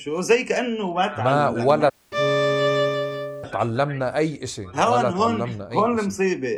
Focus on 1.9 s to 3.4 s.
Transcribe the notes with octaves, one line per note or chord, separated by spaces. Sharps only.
C#3 D5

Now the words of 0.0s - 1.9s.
شو؟ زي كأنه ما ما تعلمنا. ولا